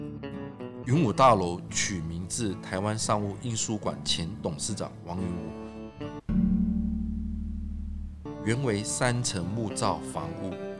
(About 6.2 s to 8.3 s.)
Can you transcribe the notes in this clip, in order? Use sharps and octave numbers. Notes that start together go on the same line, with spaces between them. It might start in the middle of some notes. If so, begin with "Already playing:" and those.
D1 G3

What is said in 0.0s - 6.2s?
云武大楼取名自台湾商务印书馆前董事长王云武，